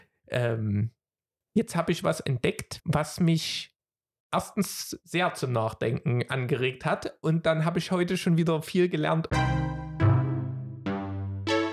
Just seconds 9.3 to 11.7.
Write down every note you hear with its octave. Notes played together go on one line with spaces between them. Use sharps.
C2 D#3 C5 G5 B5
G#2 C3 E4
G2
E4 A4 C#5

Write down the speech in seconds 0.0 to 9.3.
ähm, jetzt habe ich was entdeckt, was mich erstens sehr zum Nachdenken angeregt hat und dann habe ich heute schon wieder viel gelernt,